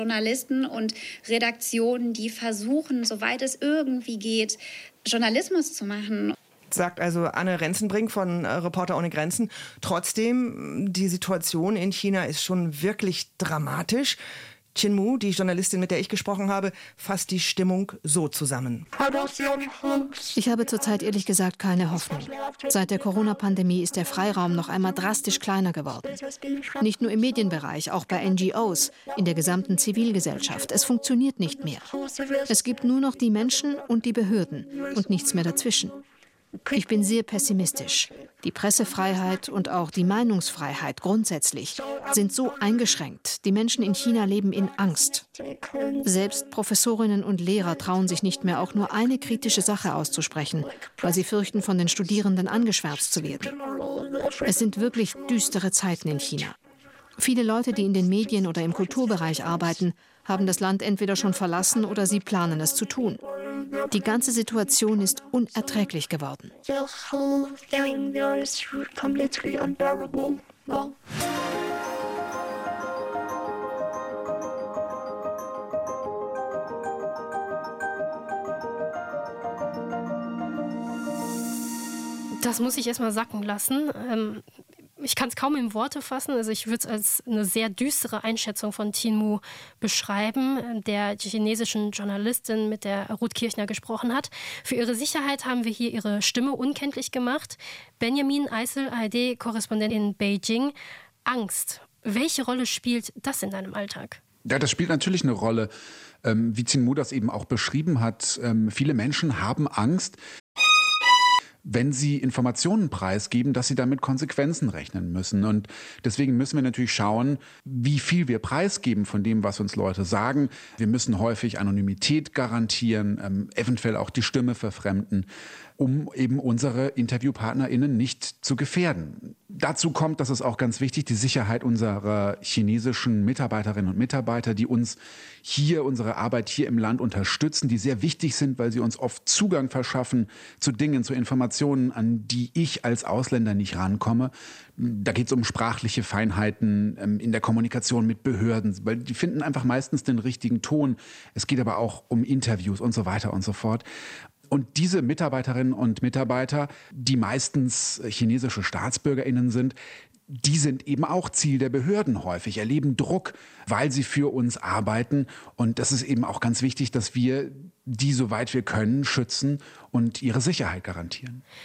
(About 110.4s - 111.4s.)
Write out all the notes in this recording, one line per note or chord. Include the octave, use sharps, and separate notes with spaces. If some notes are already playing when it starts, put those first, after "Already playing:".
D#6
B5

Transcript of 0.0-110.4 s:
Journalisten und Redaktionen, die versuchen, soweit es irgendwie geht, Journalismus zu machen sagt also Anne Renzenbrink von äh, Reporter ohne Grenzen. Trotzdem, die Situation in China ist schon wirklich dramatisch. Chin Mu, die Journalistin, mit der ich gesprochen habe, fasst die Stimmung so zusammen. Ich habe zurzeit ehrlich gesagt keine Hoffnung. Seit der Corona-Pandemie ist der Freiraum noch einmal drastisch kleiner geworden. Nicht nur im Medienbereich, auch bei NGOs, in der gesamten Zivilgesellschaft. Es funktioniert nicht mehr. Es gibt nur noch die Menschen und die Behörden und nichts mehr dazwischen. Ich bin sehr pessimistisch. Die Pressefreiheit und auch die Meinungsfreiheit grundsätzlich sind so eingeschränkt. Die Menschen in China leben in Angst. Selbst Professorinnen und Lehrer trauen sich nicht mehr, auch nur eine kritische Sache auszusprechen, weil sie fürchten, von den Studierenden angeschwärzt zu werden. Es sind wirklich düstere Zeiten in China. Viele Leute, die in den Medien oder im Kulturbereich arbeiten, haben das Land entweder schon verlassen oder sie planen es zu tun. Die ganze Situation ist unerträglich geworden. Das muss ich erstmal sacken lassen. Ich kann es kaum in Worte fassen. Also ich würde es als eine sehr düstere Einschätzung von Tinmu beschreiben, der chinesischen Journalistin, mit der Ruth Kirchner gesprochen hat. Für ihre Sicherheit haben wir hier ihre Stimme unkenntlich gemacht. Benjamin Eisel, ARD-Korrespondent in Beijing. Angst. Welche Rolle spielt das in deinem Alltag? Ja, das spielt natürlich eine Rolle. Ähm, wie Mu das eben auch beschrieben hat, ähm, viele Menschen haben Angst,